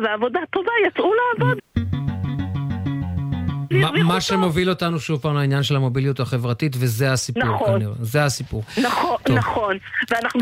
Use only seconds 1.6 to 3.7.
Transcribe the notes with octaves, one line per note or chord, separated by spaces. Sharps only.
F#2 A#3
C#3 B3
F#2 A#3
C#3 B3
F#2 C#4
C#3
F#2 A#3
C#3 C#4
F2
C#3
F2 B3
C#3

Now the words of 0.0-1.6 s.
ועבודה טובה יצאו לעבוד